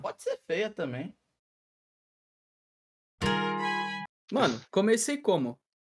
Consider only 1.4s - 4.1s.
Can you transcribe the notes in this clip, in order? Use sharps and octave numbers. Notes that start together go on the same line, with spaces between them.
D#3 G3 F4 G#4 A#4
G#5 B5